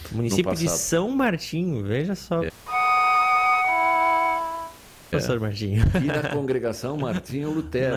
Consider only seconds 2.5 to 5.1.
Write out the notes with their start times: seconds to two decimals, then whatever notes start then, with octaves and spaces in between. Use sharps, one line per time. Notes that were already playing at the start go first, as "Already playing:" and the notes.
2.71 F#5 D#6
3.69 E4